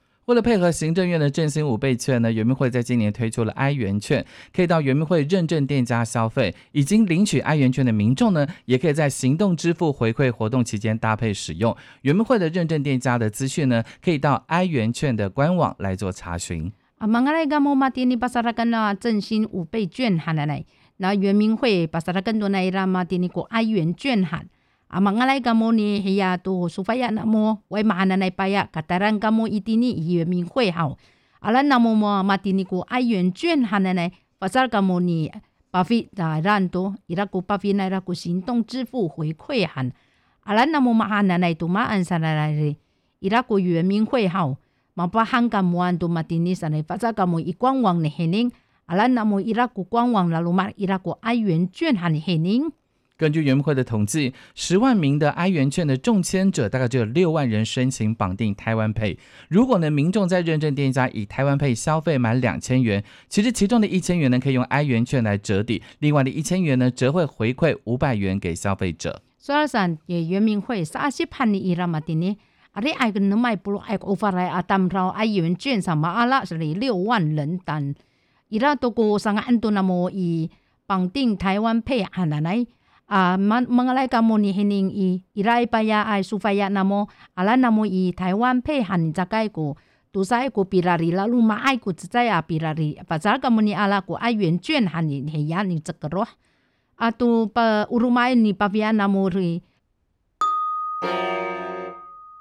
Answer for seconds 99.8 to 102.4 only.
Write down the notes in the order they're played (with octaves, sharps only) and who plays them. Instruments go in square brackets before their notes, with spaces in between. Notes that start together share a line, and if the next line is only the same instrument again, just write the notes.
[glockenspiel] D#6
[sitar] F#2 F3 A#4